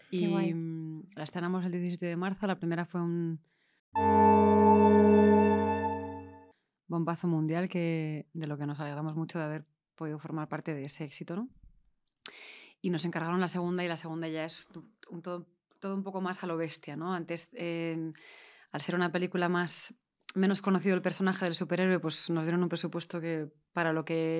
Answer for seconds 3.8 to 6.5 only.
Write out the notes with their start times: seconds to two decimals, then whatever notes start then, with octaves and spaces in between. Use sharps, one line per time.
3.95 F#2 G#3 A5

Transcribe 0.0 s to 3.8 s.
Qué y guay. mm, la estrenamos el 17 de marzo. La primera fue un